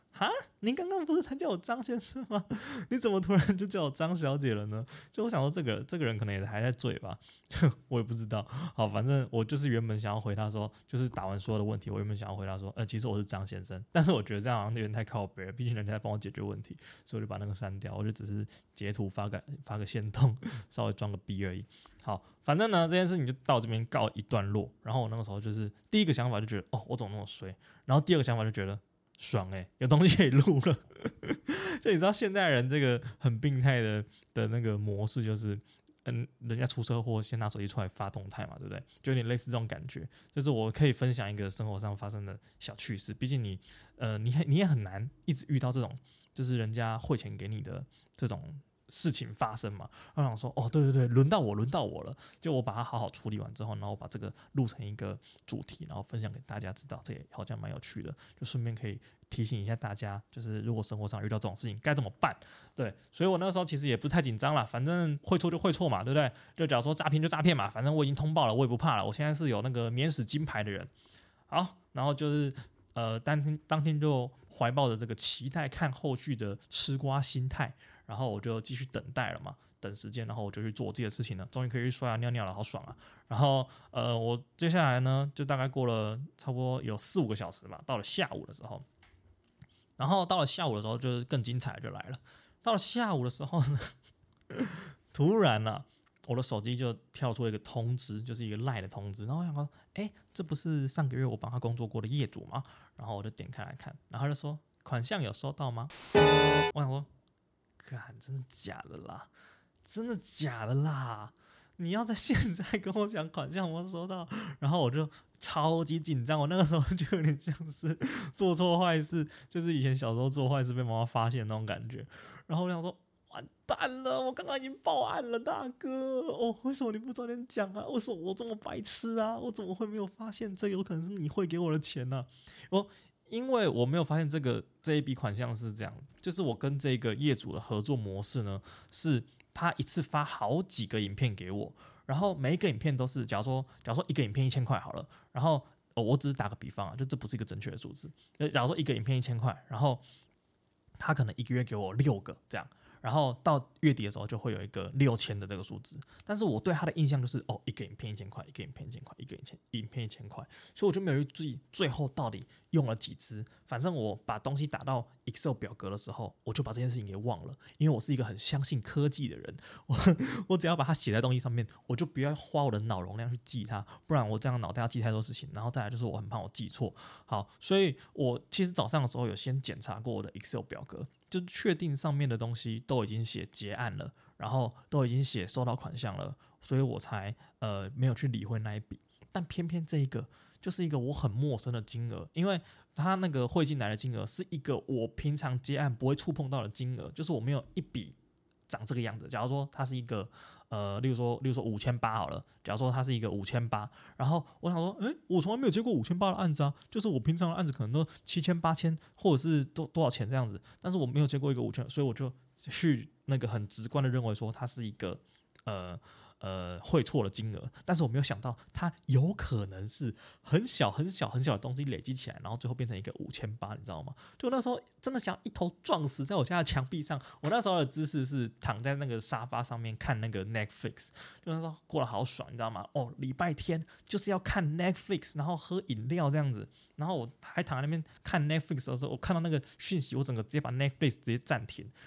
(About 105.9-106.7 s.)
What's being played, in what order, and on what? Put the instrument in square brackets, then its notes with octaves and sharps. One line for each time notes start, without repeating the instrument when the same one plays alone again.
[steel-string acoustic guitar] D#2 D3 [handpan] G#4 [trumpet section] B4 F#5 A5